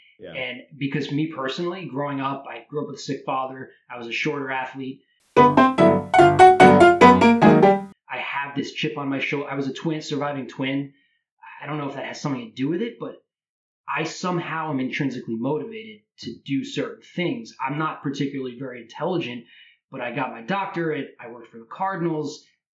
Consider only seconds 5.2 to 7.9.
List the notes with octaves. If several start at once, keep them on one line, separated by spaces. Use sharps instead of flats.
G1 B3 B4
C4 C5
G2 D3 F#3 B3 E4 E5
F#5
G1 F4 F5
F#4 F#5
G2 D3 F#3 B3 F#4 F#5
F4 F5
F#2 B3 B4
A#3 A#4
D#3 F#3 G#3 A#3 D#4 G#4
G3 G4